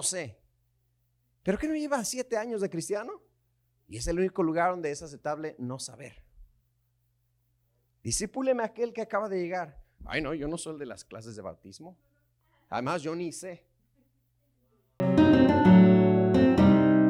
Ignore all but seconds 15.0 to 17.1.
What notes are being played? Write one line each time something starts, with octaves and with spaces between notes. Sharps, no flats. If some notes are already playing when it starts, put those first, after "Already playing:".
Already playing: C3 F#3
D#4
C4
D4
A2 F#3
C4
C3 G3 D#4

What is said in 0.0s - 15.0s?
sé. ¿Pero qué no lleva siete años de cristiano? Y es el único lugar donde es aceptable no saber. Discípuleme aquel que acaba de llegar. Ay, no, yo no soy de las clases de bautismo. Además, yo ni sé.